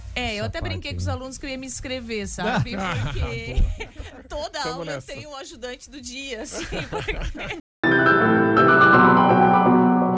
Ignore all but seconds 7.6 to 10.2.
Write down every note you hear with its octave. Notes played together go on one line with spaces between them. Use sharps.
C3 E3 A6
G6
F#6
E6 G6
A2 E3
C3 E3 E6 G6
D6 F#6
D6 F#6
B2 F#3 C6 E6
B5 D6
G5 B5
B2 F#3 G5
G5
B5 D6
B2 F#3
F#3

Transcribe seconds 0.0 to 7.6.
É, eu até brinquei com os alunos que eu ia me inscrever, sabe? Porque toda Tamo aula nessa. tem um ajudante do dia, assim, porque